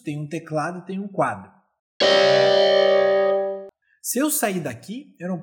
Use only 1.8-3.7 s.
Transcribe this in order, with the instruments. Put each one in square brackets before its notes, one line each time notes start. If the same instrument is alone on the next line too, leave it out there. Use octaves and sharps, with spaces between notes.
[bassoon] G3 [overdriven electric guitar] C#5 D#5